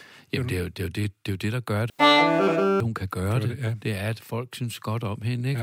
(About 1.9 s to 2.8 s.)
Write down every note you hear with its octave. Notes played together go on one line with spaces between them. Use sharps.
D3 D4
E3
G3
E3
G3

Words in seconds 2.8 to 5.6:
hun kan gøre Gør det. det, ja. Det, er, at folk synes godt om hende, ikke? Ja.